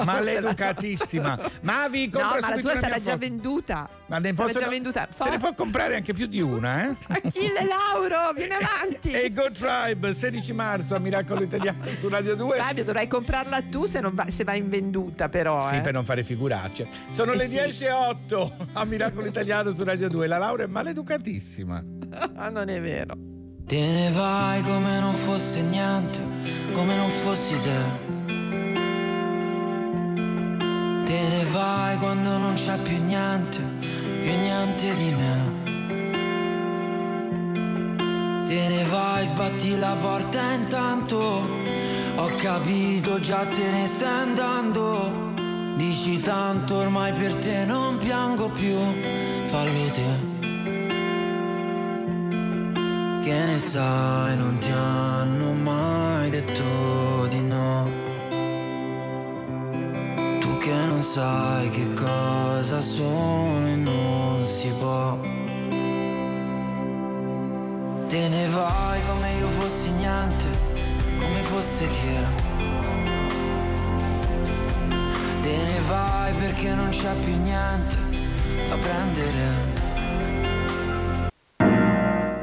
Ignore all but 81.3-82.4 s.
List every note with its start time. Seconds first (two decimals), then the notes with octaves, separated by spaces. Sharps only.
81.60 B1 A#2 G#3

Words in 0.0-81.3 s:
Maleducatissima. Mavi, No, compra ma la tua sarà già venduta. Ma ne possono- già venduta. Se ne può comprare anche più di una, eh? Achille Lauro, vieni avanti. E Go Tribe, 16 marzo a Miracolo Italiano su Radio 2. Fabio, dovrai comprarla tu se, non va, se va in venduta, però. Sì, eh. per non fare figuracce. Sono Eh le sì. 10 e 8 a Miracolo Italiano su Radio 2. La Laura è maleducatissima. Ah, non è vero. Te ne vai come non fosse niente, come non fossi te. Te ne vai quando non c'è più niente, più niente di me. Te ne vai, sbatti la porta intanto. Ho capito, già te ne stai andando. Dici tanto, ormai per te non piango più. Fallo te. Che ne sai, non ti hanno mai detto di no. Tu che non sai che cosa sono e non si può. Te ne vai come io fossi niente, come fosse che. Te ne vai perché non c'è più niente da prendere.